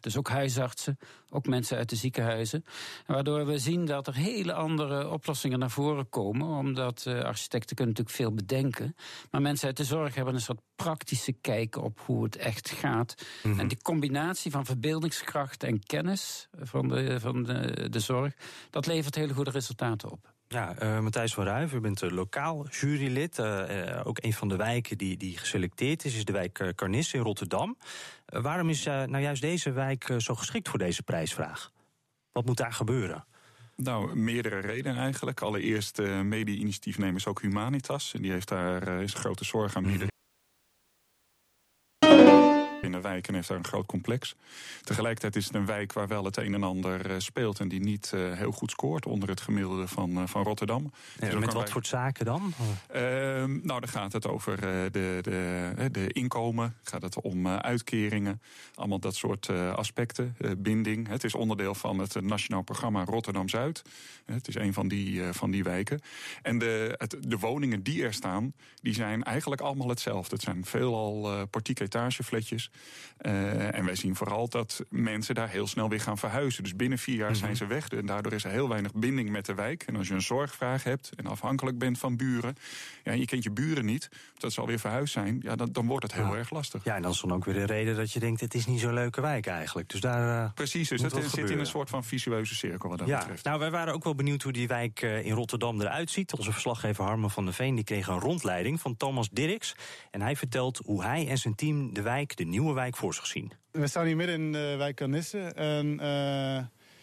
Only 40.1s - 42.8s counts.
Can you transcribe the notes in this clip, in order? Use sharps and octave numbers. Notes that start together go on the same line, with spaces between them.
D#4
C#4
B3
D4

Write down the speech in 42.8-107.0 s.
in de wijk en heeft daar een groot complex. Tegelijkertijd is het een wijk waar wel het een en ander uh, speelt en die niet heel goed scoort onder het gemiddelde van, van Rotterdam. Ja, dus met wat voor zaken dan? Ehm, nou, dan gaat het over de, de, de inkomen, gaat het om uitkeringen, allemaal dat soort aspecten, binding. Het is onderdeel van het Nationaal Programma Rotterdam Zuid. Het is een van die, van die wijken. En de, het, de woningen die er staan, die zijn eigenlijk allemaal hetzelfde. Het zijn veelal uh, portiek etagefletjes. Uh, en wij zien vooral dat mensen daar heel snel weer gaan verhuizen. Dus binnen vier jaar mm -hmm. zijn ze weg. En daardoor is er heel weinig binding met de wijk. En als je een zorgvraag hebt en afhankelijk bent van buren... Ja, je kent je buren niet, dat ze alweer verhuisd zijn... Ja, dan, dan wordt het heel ja. erg lastig. Ja, en dan is dan ook weer de reden dat je denkt... het is niet zo'n leuke wijk eigenlijk. Dus daar uh, Precies, dus het zit in een soort van visueuze cirkel wat dat ja. betreft. Nou, wij waren ook wel benieuwd hoe die wijk in Rotterdam eruit ziet. Onze verslaggever Harmen van der Veen die kreeg een rondleiding van Thomas Dirks. En hij vertelt hoe hij en zijn team de wijk, de nieuwe wijk, voor zich zien. We staan hier midden in de wijk Carnisse. Een uh,